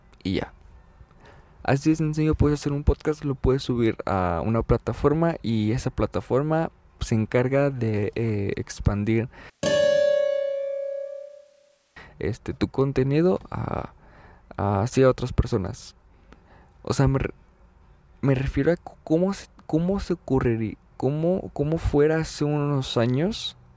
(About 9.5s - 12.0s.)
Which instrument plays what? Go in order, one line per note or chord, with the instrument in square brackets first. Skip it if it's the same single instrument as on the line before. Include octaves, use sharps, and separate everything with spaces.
[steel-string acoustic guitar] C#5 D5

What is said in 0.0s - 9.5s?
y ya. Así de sencillo puedes hacer un podcast, lo puedes subir a una plataforma y esa plataforma se encarga de eh, expandir